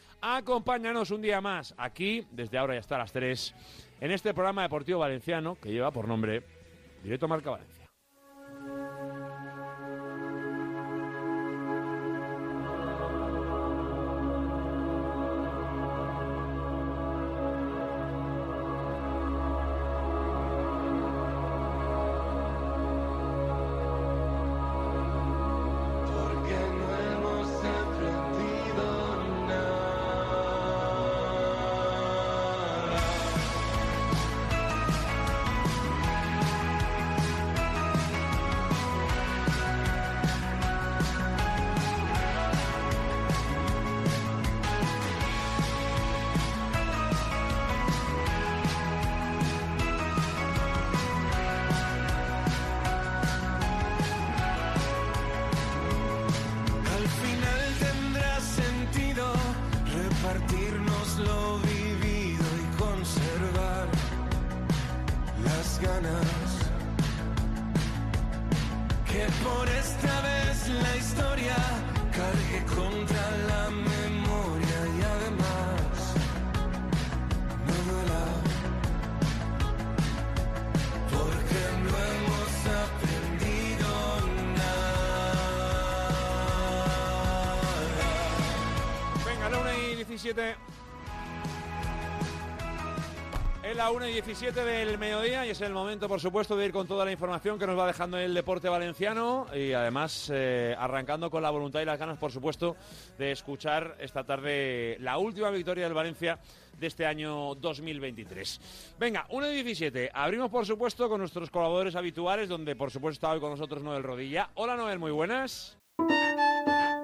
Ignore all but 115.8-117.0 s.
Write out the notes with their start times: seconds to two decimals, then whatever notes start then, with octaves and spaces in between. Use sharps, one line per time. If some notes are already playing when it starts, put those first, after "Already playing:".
115.99 E4
116.10 D4 A#5
116.38 A5
116.67 D4 A5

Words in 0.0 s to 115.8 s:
acompáñanos un día más aquí, desde ahora y hasta las 3, en este programa deportivo valenciano que lleva por nombre Directo Marca Valencia. Contra la memoria y además no duela. Porque no hemos aprendido nada. Venga, la 1 y 17. Es la 1 y 17 del mediodía y es el momento, por supuesto, de ir con toda la información que nos va dejando el deporte valenciano y además eh, arrancando con la voluntad y las ganas, por supuesto, de escuchar esta tarde la última victoria del Valencia de este año 2023. Venga, 1 y 17. Abrimos, por supuesto, con nuestros colaboradores habituales, donde, por supuesto, está hoy con nosotros Noel Rodilla. Hola, Noel, muy buenas.